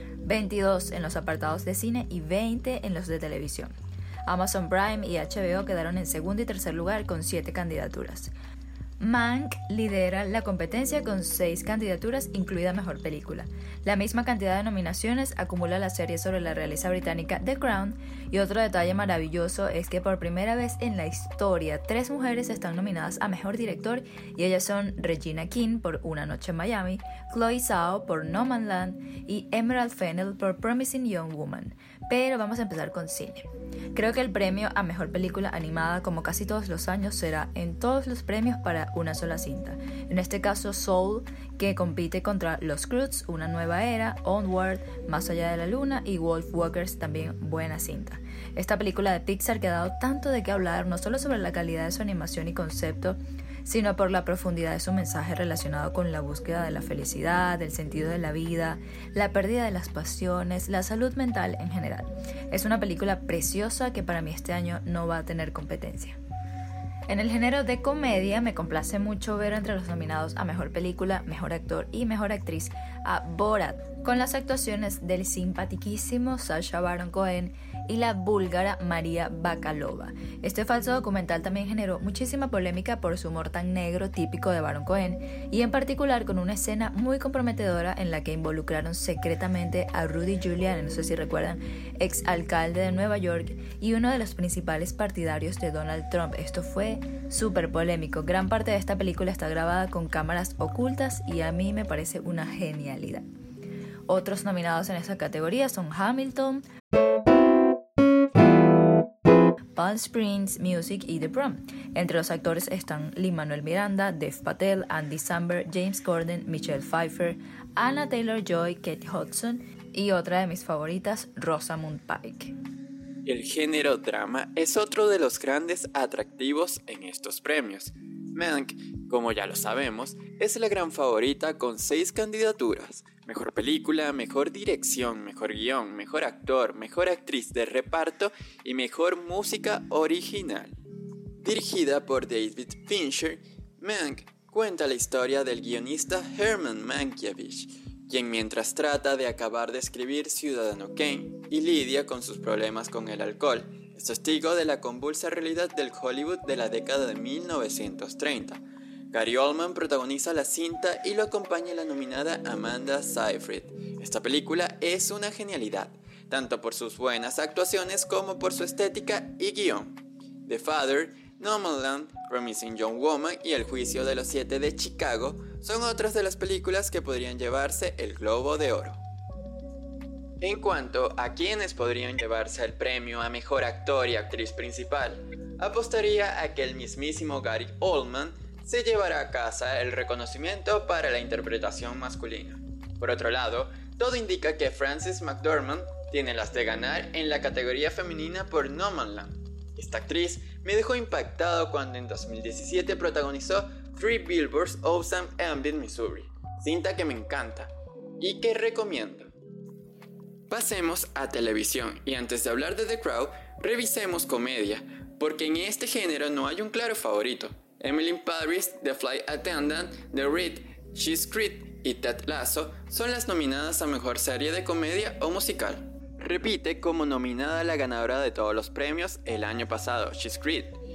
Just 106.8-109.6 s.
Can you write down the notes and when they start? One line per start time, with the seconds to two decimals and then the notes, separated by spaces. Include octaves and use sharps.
106.93 A3 C5 C#5
107.27 B3 C4 E4 F#4
107.98 C#4
108.35 E3 G3 A3 B3 E4 F4
109.25 F3 C4 E4 G#4 B4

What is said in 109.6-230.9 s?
Palm Springs Music y The Prom. Entre los actores están Lin-Manuel Miranda, Dev Patel, Andy Samberg, James Corden, Michelle Pfeiffer, Anna Taylor-Joy, Kate Hudson y otra de mis favoritas, Rosamund Pike. El género drama es otro de los grandes atractivos en estos premios. Mank, como ya lo sabemos, es la gran favorita con seis candidaturas. Mejor película, mejor dirección, mejor guion, mejor actor, mejor actriz de reparto y mejor música original. Dirigida por David Fincher, Mank cuenta la historia del guionista Herman Mankiewicz, quien mientras trata de acabar de escribir Ciudadano Kane y lidia con sus problemas con el alcohol, es testigo de la convulsa realidad del Hollywood de la década de 1930 Gary Oldman protagoniza la cinta y lo acompaña la nominada Amanda Seyfried. Esta película es una genialidad, tanto por sus buenas actuaciones como por su estética y guion. The Father, Land, Promising Young Woman y El Juicio de los Siete de Chicago son otras de las películas que podrían llevarse el Globo de Oro. En cuanto a quienes podrían llevarse el premio a Mejor Actor y Actriz Principal, apostaría a que el mismísimo Gary Oldman se llevará a casa el reconocimiento para la interpretación masculina. Por otro lado, todo indica que Frances McDormand tiene las de ganar en la categoría femenina por No Man Land. Esta actriz me dejó impactado cuando en 2017 protagonizó Three Billboards Awesome Ambient, Missouri, cinta que me encanta y que recomiendo. Pasemos a televisión y antes de hablar de The Crow, revisemos comedia, porque en este género no hay un claro favorito. Emily in The Flight Attendant, The Read, She's Creed y Ted Lasso son las nominadas a Mejor Serie de Comedia o Musical. repite como nominada la ganadora de todos los premios el año pasado, She's Creed,